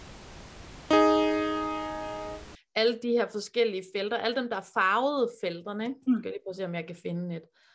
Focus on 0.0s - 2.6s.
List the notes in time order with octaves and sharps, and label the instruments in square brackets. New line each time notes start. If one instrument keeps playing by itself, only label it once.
[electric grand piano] D#4 G#4